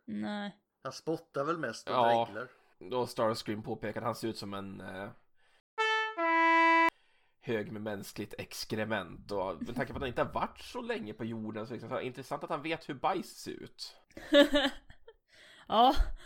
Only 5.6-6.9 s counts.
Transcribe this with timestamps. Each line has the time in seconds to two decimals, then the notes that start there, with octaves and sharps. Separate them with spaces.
5.79 A4
6.18 E4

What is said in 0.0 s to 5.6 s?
Nej. Han spottar väl mest och Ja. dreglar. Då Starscream påpekar att han ser ut som en eh,